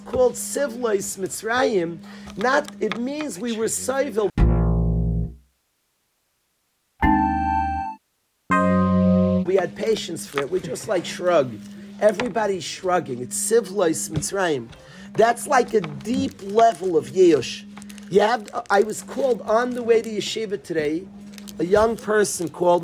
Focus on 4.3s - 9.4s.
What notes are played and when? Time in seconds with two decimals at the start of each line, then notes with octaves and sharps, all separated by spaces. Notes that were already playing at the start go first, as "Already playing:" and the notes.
4.38 A#1 E3
7.02 D#2 G#3 C4 D4 D#4 G5 A5
8.50 F#2 F#3 C5 D#5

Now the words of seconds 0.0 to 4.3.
called Sivlois Mitzrayim. Not, it means we were civil,